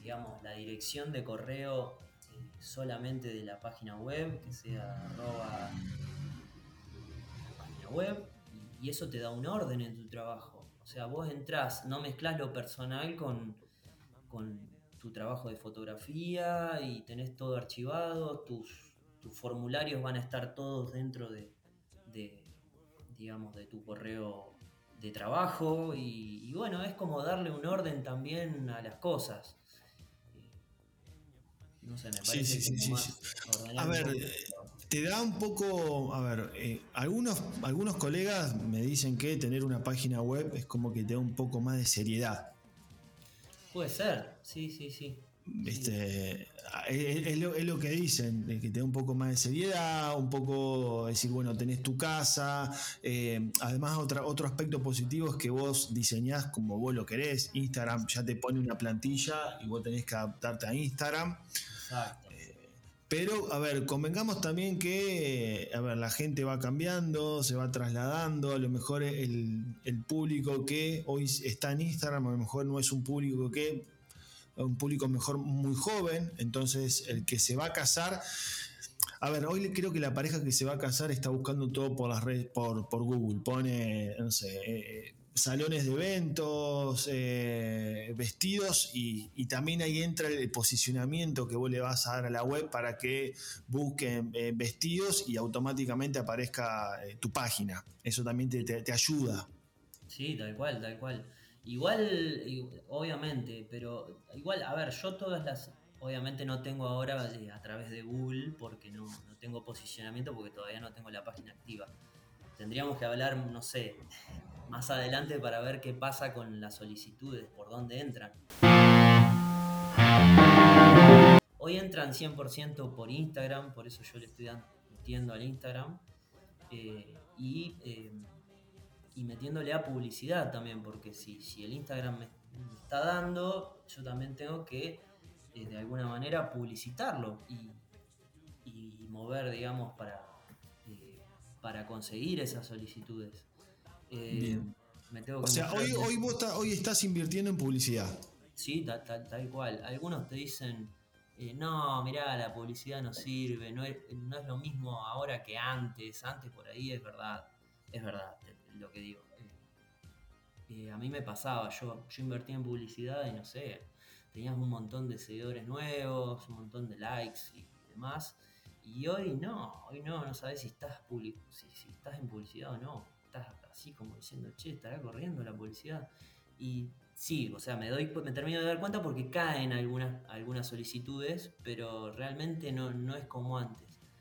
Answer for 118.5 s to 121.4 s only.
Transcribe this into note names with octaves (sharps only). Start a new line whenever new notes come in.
A#2 F3
A#2
F2
G2 D#3
D#3
D#3
D#3 F3
C3
A#2 G3
C3
F3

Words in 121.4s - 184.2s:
Hoy entran 100% por Instagram, por eso yo le estoy metiendo al Instagram. Eh, y, eh, y metiéndole a publicidad también, porque si, si el Instagram me está dando, yo también tengo que eh, de alguna manera publicitarlo y, mover, digamos, para, para conseguir esas solicitudes. Eh, o sea, hoy, hoy, vos hoy estás invirtiendo en publicidad. Sí, tal, tal, cual. Algunos te dicen, no, mirá, la publicidad no sirve, no es, no es lo mismo ahora que antes. Antes por ahí es verdad, es verdad lo que digo a mí me pasaba, yo, yo invertía en publicidad y no sé, tenías un montón de seguidores nuevos, un montón de likes y demás. Y hoy no, hoy no, no sabes si estás, si, estás en publicidad o no. Estás así como diciendo, che, estará corriendo la publicidad. Y sí, o sea, me doy, me termino de dar cuenta porque caen algunas, algunas solicitudes, pero realmente no, no es como antes.